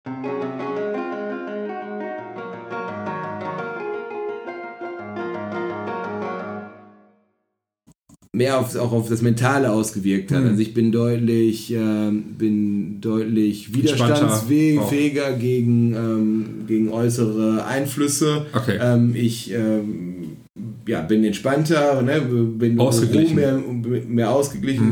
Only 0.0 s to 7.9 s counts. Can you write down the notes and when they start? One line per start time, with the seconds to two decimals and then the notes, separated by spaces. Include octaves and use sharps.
0.06 C3
0.24 F#3 C#4 G#4
0.42 C3
0.59 F#3 C#4 G#4
0.76 G#3
0.94 C4 F4
1.12 G#3
1.29 C4 F4
1.47 G#3
1.65 D#4 F#4
1.82 G#3
2.00 D#4 F#4
2.18 A#2
2.36 F#3 A#3
2.53 A#2
2.71 F#3 A#3
2.88 G#2
3.06 D#3 F#3
3.23 G#2
3.41 D#3 F#3
3.58 A#3
3.76 F4 G#4
3.94 A#3
4.10 F4 G#4
4.29 A#3
4.46 F4 C5 F5
4.64 A#3
4.81 F4 C5 F5
4.99 G#2
5.16 F3 A#3 F4
5.34 G#2
5.52 F3 A#3 F4
5.70 G#2
5.87 F#3 A#3
6.04 G#2
6.22 F#3 A#3
6.39 G#2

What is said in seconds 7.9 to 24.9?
mehr auf, auch auf das Mentale ausgewirkt hat. Mhm. Also ich bin deutlich, äh, bin deutlich widerstandsfähiger gegen, ähm, gegen äußere Einflüsse. Okay. Ähm, ich ähm, ja, bin entspannter, ne? bin ausgeglichen. mehr, mehr ausgeglichen, mhm.